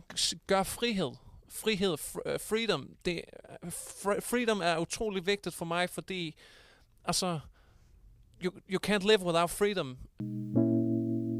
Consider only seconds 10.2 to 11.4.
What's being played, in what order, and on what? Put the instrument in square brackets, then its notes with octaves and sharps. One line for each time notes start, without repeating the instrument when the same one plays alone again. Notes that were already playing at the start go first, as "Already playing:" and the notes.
Already playing: [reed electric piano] B2 G#3 D#4
A#2 A#3 C#4 E4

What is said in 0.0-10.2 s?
gør frihed. Frihed, fr- øh, freedom. Det, fr- freedom er utrolig vigtigt for mig, fordi altså, you, you can't live without freedom.